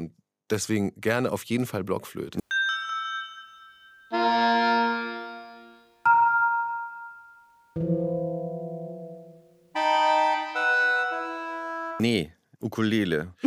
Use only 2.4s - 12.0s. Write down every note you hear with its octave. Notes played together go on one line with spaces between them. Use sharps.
G6
E6
E6
A#3 F4
A#5 F6
E3 F3
D#4 G5 A5 B5
B4 F#5 E6
E4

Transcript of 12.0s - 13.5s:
Nee, Ukulele.